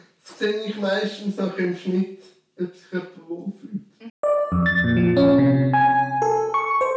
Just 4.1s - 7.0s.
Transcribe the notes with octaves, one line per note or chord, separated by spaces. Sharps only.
D5
F2
A6
A#2
F3
C#4
C3
G#5
A4
C#6
C5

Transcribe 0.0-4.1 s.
das sehe ich meistens auch im Schnitt, ob sich jemand wohlfühlt.